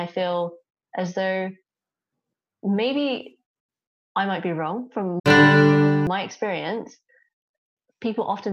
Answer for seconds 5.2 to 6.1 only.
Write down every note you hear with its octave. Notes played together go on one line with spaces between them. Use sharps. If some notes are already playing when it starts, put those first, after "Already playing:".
D3 G3 D4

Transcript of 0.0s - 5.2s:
I feel as though maybe I might be wrong from